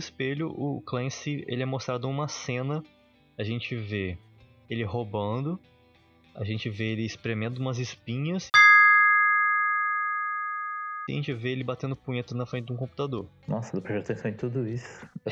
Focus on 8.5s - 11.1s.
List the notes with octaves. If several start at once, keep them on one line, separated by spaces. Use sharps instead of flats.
D#6 G#6 C7